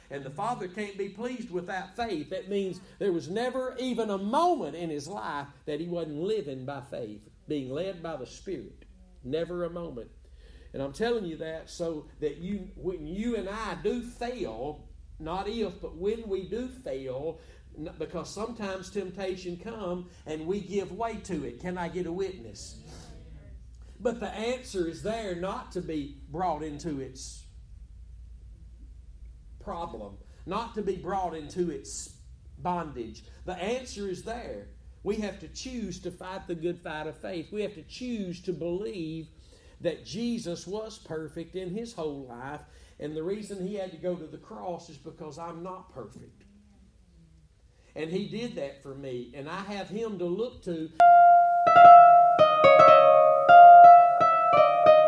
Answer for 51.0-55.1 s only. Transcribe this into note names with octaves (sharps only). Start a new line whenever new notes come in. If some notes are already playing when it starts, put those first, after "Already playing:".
Already playing: F5
E5
F5
E5
D#5
C#5
E5
D#5
F5
E5
E5
D5 D#5
D#5